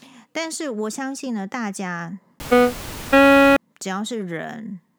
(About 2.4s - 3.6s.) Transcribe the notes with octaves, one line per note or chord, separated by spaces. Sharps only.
B3
C#4